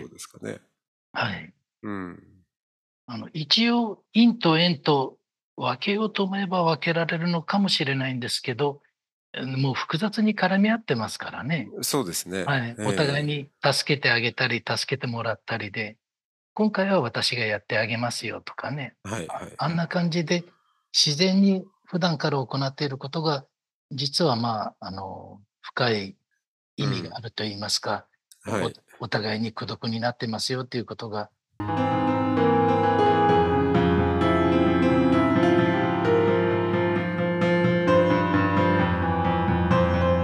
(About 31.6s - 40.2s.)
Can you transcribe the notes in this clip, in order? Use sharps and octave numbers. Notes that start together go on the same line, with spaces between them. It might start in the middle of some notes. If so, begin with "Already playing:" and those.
Already playing: G#2
E3
C4
G#2
C4
G#2
E3 A#3
G#2
C4
E3
G#4
E3
F2 G#4
C#3
F2 F4
F2
F3 E4
C#3
C4
F3
C4
C#3
G#2 E4
F3
F4
F3
G4
G#2
G#2 A#4
F3
G#2
F3
F3
F3
F3
F3
G2 C5
G2
G2
F3
F2
E3
F2
F2
F2 C5
F2
C5